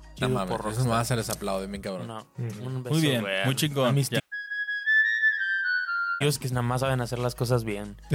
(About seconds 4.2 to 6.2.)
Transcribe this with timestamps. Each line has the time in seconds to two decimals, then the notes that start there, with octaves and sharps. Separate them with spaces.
4.32 G#6
4.50 G#6
4.67 G#6
4.86 A6
5.04 A#6
5.22 A6
5.31 G#6
5.39 G6
5.64 F#6
5.87 F6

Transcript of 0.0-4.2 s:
no mames, por por Rockstar. más se les aplauden bien cabrón. No, un beso, Muy bien, muy chingón, A mis ya.